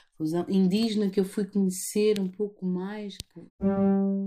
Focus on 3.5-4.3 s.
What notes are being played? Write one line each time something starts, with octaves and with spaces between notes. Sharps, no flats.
G3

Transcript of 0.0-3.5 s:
fusão, indígena, que eu fui conhecer um pouco mais,